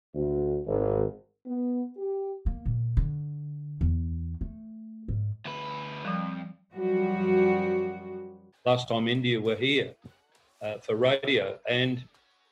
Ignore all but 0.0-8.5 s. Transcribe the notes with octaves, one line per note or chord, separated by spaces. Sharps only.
D2
G#1
B3
G4
A#3
A#2
D3
E2
A3
G#2
D2 B4
F2 F3 G3
F#2 F3 G3 F#4